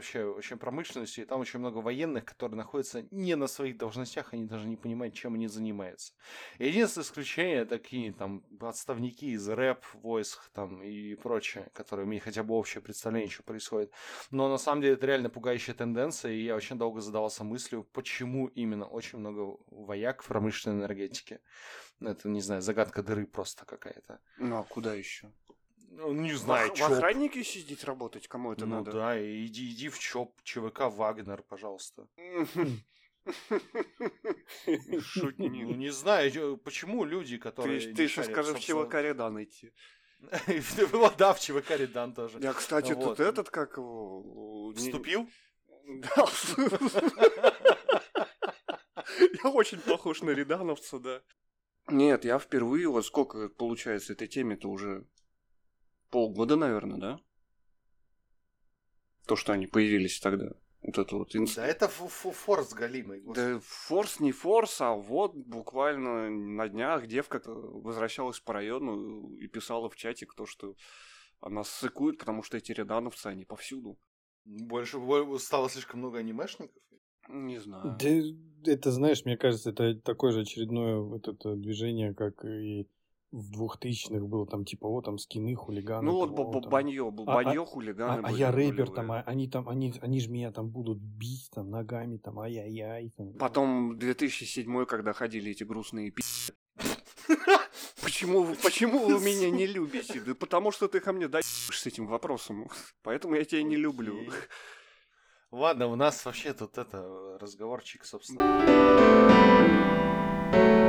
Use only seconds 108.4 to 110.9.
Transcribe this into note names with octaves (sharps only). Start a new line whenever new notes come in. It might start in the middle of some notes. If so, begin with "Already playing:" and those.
Already playing: D4 F#4 G4
E4
B3 D4
D4
A3 C4
G3 B3
E3 G3
F#3 A3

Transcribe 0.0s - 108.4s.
вообще очень промышленностью, и там очень много военных, которые находятся не на своих должностях, они даже не понимают, чем они занимаются. Единственное исключение такие там отставники из рэп войск там и прочее, которые имеют хотя бы общее представление, что происходит. Но на самом деле это реально пугающая тенденция, и я очень долго задавался мыслью, почему именно очень много вояк в промышленной энергетике. Это, не знаю, загадка дыры просто какая-то. Ну, а куда еще? Ну, не знаю, в, в чё. охраннике сидеть работать кому это Ну надо? да, иди, иди в ЧОП, ЧВК Вагнер, пожалуйста. Шутник. Ну, не знаю, почему люди, которые... Ты, ты еще скажи, в собственно- ЧВК Редан идти. Да, в ЧВК Редан тоже. Я, кстати, Вот. тут этот, как его... Вступил? Да. Я очень похож на Редановца, да. Нет, я впервые, вот сколько получается этой теме-то уже полгода, наверное, да? То, что они появились тогда. Вот это вот инс- Да это фу- фу- форс галимый. господи. Да форс не форс, а вот буквально на днях девка возвращалась по району и писала в чатик то, что она ссыкует, потому что эти рядановцы, они повсюду. Больше бо- стало слишком много анимешников. Не знаю. Да, это, знаешь, мне кажется, это такое же очередное вот это движение, как и в двухтысячных было, там, типа, вот там скины, хулиганы. Ну вот б- там. банье, б- А- банье, а- хулиганы А, а я рэпер, нулевые. там, а они там, они, они же меня там будут бить, там, ногами, там, ай-яй-яй, там. Потом 2007 когда ходили эти грустные пи***. Почему, почему вы меня не любите? Да потому что ты ко мне даешь с этим вопросом. Поэтому я тебя не люблю. Ладно, у нас вообще тут это разговорчик, собственно.